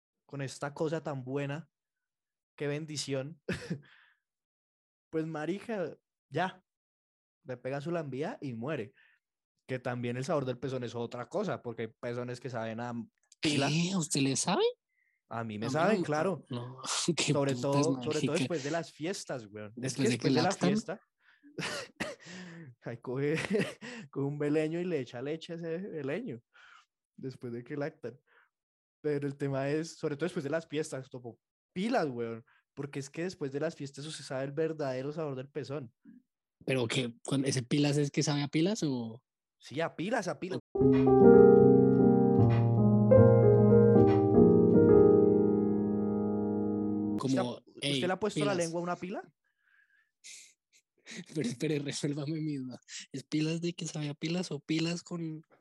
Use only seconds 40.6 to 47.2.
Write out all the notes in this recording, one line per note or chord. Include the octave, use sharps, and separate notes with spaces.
G4
C3 G#4
G4
G3 A#3 A#4
G#4
C3
G3 A#3
A#2
G#3
C5
A#2 A#4
G#4
G#3
A#4
G#2 G4
F3 A#3 G#4
G#2 A#4
G#4
G4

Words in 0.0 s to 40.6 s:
Con esta cosa tan buena, qué bendición. pues marica, ya, le pega su lambía y muere. Que también el sabor del pezón es otra cosa, porque hay pezones que saben a pila. ¿Qué? ¿Usted le sabe? A mí me A mí saben, no- claro. No, Sobre todo, sobre todo después de las fiestas, weón. Después de que de la fiesta, ahí coge, coge un beleño y le echa leche a ese beleño. Después de que lactan. Pero el tema es, sobre todo después de las fiestas, topo pilas, weón. Porque es que después de las fiestas se sabe el verdadero sabor del pezón. Pero que con ese pilas es que sabe a pilas o Sí, a pilas, a pilas.